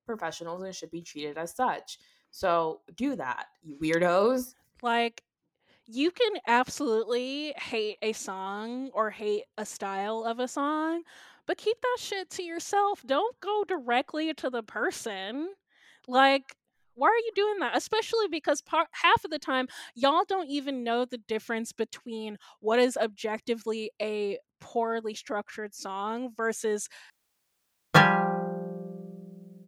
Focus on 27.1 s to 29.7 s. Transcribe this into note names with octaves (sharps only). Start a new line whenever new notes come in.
F3 G3 G4 G#5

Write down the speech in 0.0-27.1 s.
professionals and should be treated as such. So do that, you weirdos. Like, you can absolutely hate a song or hate a style of a song, but keep that shit to yourself. Don't go directly to the person. Like, why are you doing that? Especially because par- half of the time, y'all don't even know the difference between what is objectively a poorly structured song versus